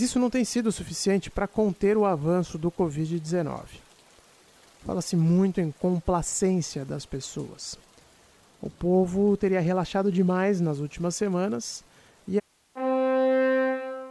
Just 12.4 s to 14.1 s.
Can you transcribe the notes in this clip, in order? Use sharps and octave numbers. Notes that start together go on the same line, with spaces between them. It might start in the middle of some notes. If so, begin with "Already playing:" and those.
C4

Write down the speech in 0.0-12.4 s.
isso não tem sido suficiente para conter o avanço do Covid-19. Fala-se muito em complacência das pessoas. O povo teria relaxado demais nas últimas semanas e